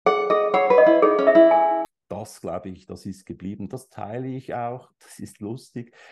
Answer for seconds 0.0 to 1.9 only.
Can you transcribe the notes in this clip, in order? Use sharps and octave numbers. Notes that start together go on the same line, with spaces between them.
G#4 F#5
G#4 D#5
C#5 F#5
B4
D#5
E4
D#4 G#4
C#4
E5
E4
G#5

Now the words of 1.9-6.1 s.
Das, glaube ich, das ist geblieben. Das teile ich auch, das ist lustig,